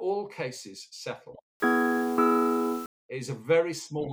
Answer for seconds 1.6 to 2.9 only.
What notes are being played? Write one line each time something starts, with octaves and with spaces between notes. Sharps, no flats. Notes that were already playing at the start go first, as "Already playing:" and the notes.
B3 E4 G#4 G#6
B3 E4 G#4 E6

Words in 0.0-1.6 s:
All cases settle